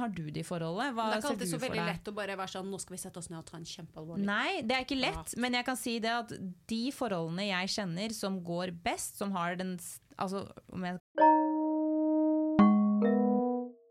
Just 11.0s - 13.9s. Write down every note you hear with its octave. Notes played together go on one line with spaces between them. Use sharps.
D#4 C#5 D#5 A#5
G#3 C#4 F#5 C#6
B3 A#4 E5